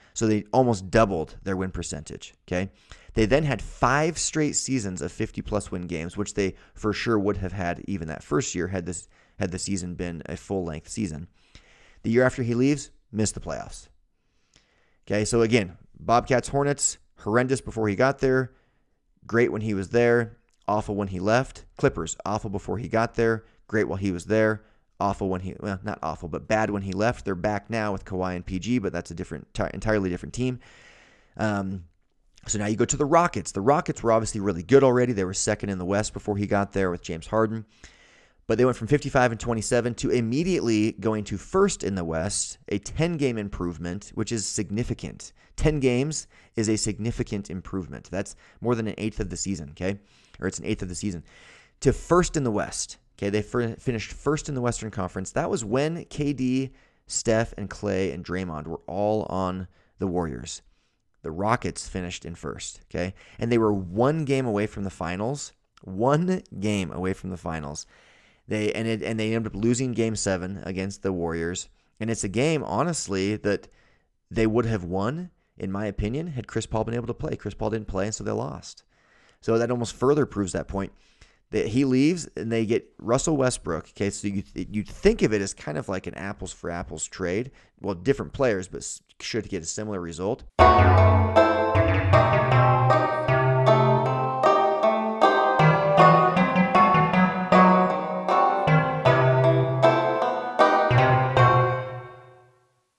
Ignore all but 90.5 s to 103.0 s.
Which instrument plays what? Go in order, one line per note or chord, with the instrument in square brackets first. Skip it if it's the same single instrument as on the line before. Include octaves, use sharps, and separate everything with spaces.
[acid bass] E2 [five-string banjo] A3 D#4 F#4 B4
[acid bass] F#2
[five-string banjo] A3
E4 A4 C5
[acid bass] G2 [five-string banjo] E3
[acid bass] F#2
G2
[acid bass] B2 [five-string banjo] A3 D#4 G4 D#5
[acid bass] C3
[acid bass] B2 [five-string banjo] C4
[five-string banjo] D#4 G4 D#5
[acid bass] C3 [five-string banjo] E3
[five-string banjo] A3 D#4 A4
C4
D#4 G4 D#5
A3
D#4 G4 C5
[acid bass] D#3 [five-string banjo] G3
[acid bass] E3 [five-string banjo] B3 F#4 C5 D#5
[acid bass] F#3 [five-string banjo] C4
[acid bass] F#3
[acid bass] G3 [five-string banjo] F#4 A4
[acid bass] E3
[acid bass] F#3 [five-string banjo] B3
[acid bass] F#3 [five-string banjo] F#4 B4 D#5
[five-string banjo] D#3
G3 C4 F#4 A4
[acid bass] D#3 [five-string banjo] C4
[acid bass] C3 [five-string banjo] E4 B4 D#5
[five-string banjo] E3
B3 E4 A4 C5
B3
D#4 G4 B4 D#5
[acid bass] B2
[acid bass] C3 [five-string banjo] C4
[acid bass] B2 [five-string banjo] F#4 C5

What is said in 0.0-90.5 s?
So they almost doubled their win percentage. Okay. They then had five straight seasons of 50 plus win games, which they for sure would have had even that first year had this had the season been a full length season. The year after he leaves, missed the playoffs. Okay, so again, Bobcats Hornets, horrendous before he got there, great when he was there, awful when he left. Clippers, awful before he got there, great while he was there, awful when he well not awful but bad when he left. They're back now with Kawhi and PG, but that's a different entirely different team. Um, so now you go to the Rockets. The Rockets were obviously really good already. They were second in the West before he got there with James Harden. But they went from 55 and 27 to immediately going to first in the West, a 10 game improvement, which is significant. 10 games is a significant improvement. That's more than an eighth of the season, okay? Or it's an eighth of the season. To first in the West, okay? They finished first in the Western Conference. That was when KD, Steph, and Clay and Draymond were all on the Warriors. The Rockets finished in first, okay? And they were one game away from the finals. One game away from the finals. They and it, and they ended up losing Game Seven against the Warriors, and it's a game honestly that they would have won, in my opinion, had Chris Paul been able to play. Chris Paul didn't play, and so they lost. So that almost further proves that point. That he leaves and they get Russell Westbrook. Okay, so you you think of it as kind of like an apples for apples trade. Well, different players, but should get a similar result.